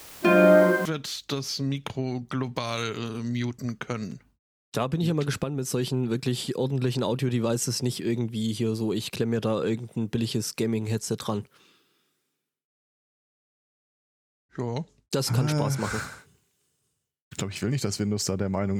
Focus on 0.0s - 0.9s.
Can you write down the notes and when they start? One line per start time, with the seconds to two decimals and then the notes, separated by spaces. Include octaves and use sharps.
0.24 G2 F#3 D4 F4 C5 D#5